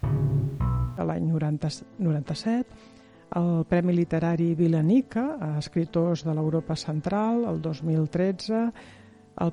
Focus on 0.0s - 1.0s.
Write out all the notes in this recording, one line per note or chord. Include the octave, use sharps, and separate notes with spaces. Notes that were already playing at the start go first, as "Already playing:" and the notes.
D1 C#3
B1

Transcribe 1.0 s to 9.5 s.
l'any 97, el Premi Literari Vilanica a escriptors de l'Europa Central el 2013, el